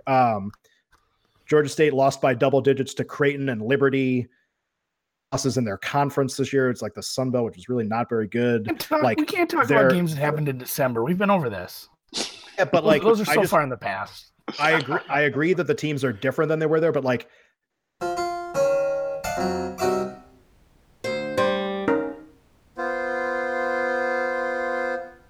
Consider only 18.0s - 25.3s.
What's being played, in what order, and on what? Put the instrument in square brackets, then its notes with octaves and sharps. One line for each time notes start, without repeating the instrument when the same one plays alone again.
[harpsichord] F3
F4
D#3 C#4
D5 D#5 F5 F#5 A5
F2 F#3
C2 D#4 F#4 E5 D6
[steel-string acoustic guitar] D2 C5
[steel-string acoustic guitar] G3 [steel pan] C5
[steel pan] C#4 D#4 A#4
[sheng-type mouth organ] B3 F4 C5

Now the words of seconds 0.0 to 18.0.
Um, Georgia State lost by double digits to Creighton and Liberty. Losses in their conference this year. It's like the Sun Belt, which is really not very good. Talk, Like, we can't talk about games that happened in December. We've been over this. Yeah, but like those are so just- far in the past. I agree. I agree that the teams are different than they were there, but like